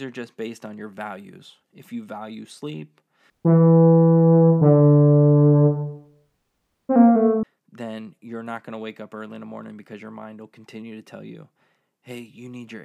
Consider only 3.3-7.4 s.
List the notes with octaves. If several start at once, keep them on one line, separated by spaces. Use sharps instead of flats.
E3
D3
C4
A#3
A3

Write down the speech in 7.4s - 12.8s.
then you're not going to wake up early in the morning because your mind will continue to tell you, hey, you need your